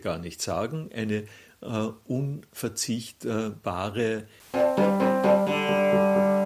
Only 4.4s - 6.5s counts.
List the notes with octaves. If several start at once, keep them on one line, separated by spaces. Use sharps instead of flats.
A#2 C4
G2 G3
A2 C4
A#2 G3
D3 G3
G3
G3
G3